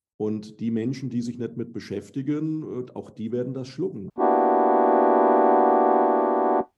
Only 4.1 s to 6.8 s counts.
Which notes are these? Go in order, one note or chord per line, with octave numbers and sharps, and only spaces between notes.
A#3 B3 D4 E4 F#4 G4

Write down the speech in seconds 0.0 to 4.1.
Und die Menschen, die sich nicht mit beschäftigen, äh, auch die werden das schlucken.